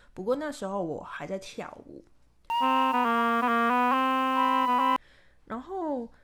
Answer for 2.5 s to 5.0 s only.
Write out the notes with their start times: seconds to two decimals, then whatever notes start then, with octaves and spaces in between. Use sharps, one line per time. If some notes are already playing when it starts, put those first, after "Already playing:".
Already playing: A#5
2.61 C4
2.93 B3
3.05 A#3
3.42 B3
3.48 A#3
3.70 B3
3.92 C4
4.36 B5
4.67 B3
4.79 C4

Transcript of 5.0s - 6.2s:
然后